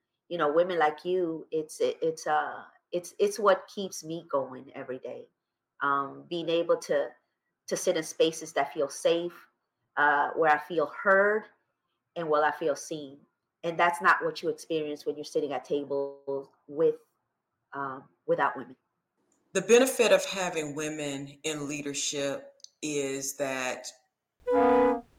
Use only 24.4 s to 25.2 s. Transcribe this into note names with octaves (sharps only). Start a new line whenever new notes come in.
A#3 B3 C#4 B4